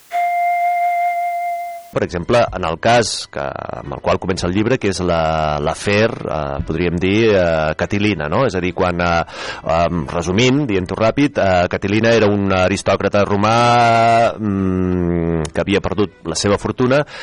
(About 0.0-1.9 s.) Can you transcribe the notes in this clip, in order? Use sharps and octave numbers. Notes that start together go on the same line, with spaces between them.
F5